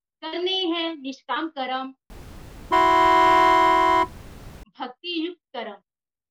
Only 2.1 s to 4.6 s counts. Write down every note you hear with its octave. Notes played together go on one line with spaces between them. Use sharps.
E4 F#4 C6